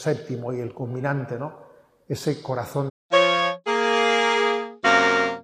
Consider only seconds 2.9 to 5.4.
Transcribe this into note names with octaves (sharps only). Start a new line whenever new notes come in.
F3 C#5
A#3 G#4
F#2 C3 A#3 F#4 A#4 F5